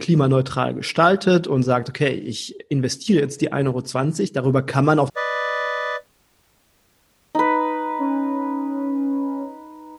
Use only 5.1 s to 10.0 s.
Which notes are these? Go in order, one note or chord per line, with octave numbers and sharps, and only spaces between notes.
B4 D5 D#5
D#4 B4
C#4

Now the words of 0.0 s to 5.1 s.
klimaneutral gestaltet und sagt, okay, ich investiere jetzt die 1,20 Euro, darüber kann man auf